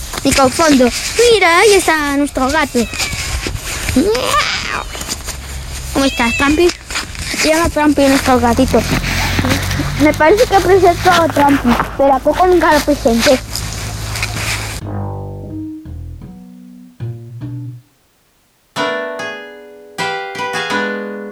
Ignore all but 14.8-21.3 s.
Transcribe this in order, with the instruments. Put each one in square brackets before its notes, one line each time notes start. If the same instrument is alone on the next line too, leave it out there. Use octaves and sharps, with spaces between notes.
[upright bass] G1
D#4
E1
F#3 B3
A#2
B2 D4
[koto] A3 B3 D4 A#4
G#4
G4 B4 C5 F5
G4 B4
F#4 G#4 F5 G#5
G#3 B3 D4